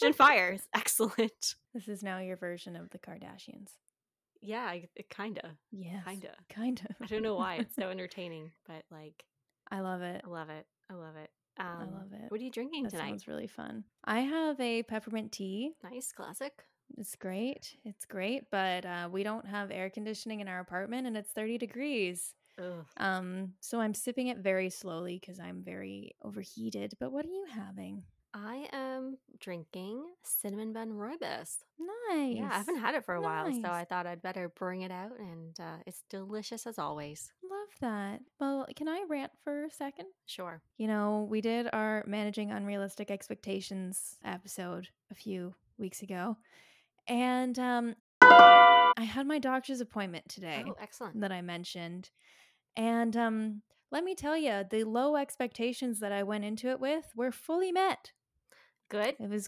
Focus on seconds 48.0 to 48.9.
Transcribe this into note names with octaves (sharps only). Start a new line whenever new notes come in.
B4
F5
D6